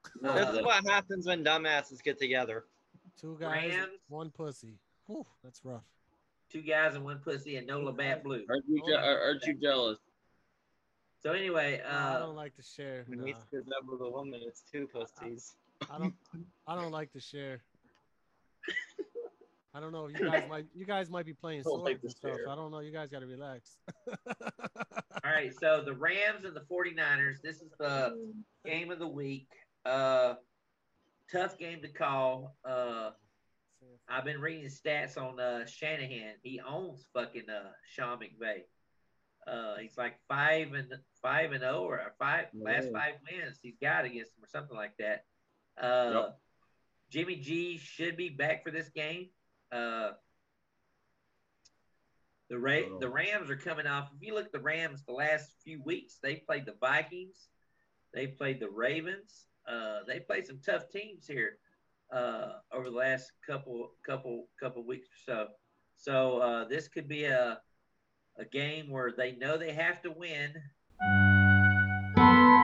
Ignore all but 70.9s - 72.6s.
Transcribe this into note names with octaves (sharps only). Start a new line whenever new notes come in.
G2 F#5
B3 A4 B5 C6 G#6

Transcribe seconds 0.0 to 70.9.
This uh, is what happens when dumbasses get together. Two guys, Rams. one pussy. Whew, that's rough. two guys and one pussy and no Labatt Blue. Aren't you, je- are- aren't you jealous? So anyway, I uh, don't like to share. When nah. he's with a woman, it's two pussies. I don't. I don't like to share. I don't know. You guys might. You guys might be playing Don't swords like to and stuff. share. I don't know. You guys got to relax. all right. So the Rams and the 49ers. This is the game of the week. Uh, tough game to call. Uh, I've been reading stats on uh, Shanahan. He owns fucking uh, Sean McVay. Uh, he's like five and five and zero or five last five wins he's got against him or something like that. Uh, Yep. Jimmy G should be back for this game. Uh, the Ra- the Rams are coming off. If you look at the Rams the last few weeks, they played the Vikings, they played the Ravens. Uh, they played some tough teams here uh, over the last couple couple couple weeks or so. So uh, this could be a a game where they know they have to win